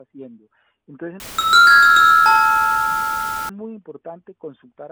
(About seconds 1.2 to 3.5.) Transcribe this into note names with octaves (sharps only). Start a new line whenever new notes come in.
E6
F6
G#6
E6
E6
A5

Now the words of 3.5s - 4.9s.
es muy importante consultar